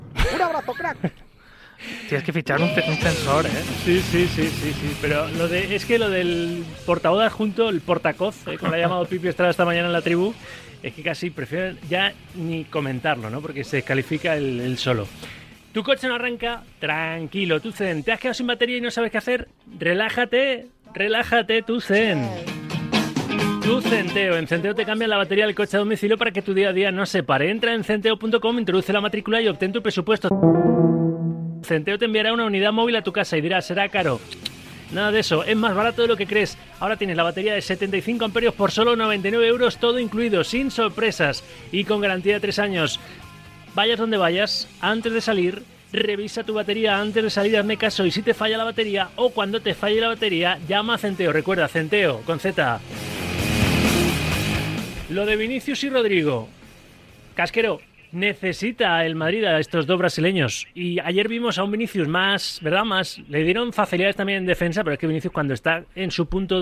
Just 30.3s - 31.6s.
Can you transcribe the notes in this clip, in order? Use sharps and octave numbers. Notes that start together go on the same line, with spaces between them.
G3
E3
F4
A#3
E3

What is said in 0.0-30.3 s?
Un abrazo, crack. Tienes que fichar un, sensor, ¿eh? Sí, sí, sí, sí, sí. Pero lo de, es que lo del portavoz adjunto, el portacoz, ¿eh? como lo ha llamado Pipi Estrada esta mañana en la tribu, es que casi prefiero ya ni comentarlo, ¿no? Porque se descalifica el, solo. Tu coche no arranca, tranquilo, tu Zen. ¿Te has quedado sin batería y no sabes qué hacer? Relájate, relájate, tu Zen. Tu Centeo. En Centeo te cambia la batería del coche a domicilio para que tu día a día no se pare. Entra en centeo.com, introduce la matrícula y obtén tu presupuesto.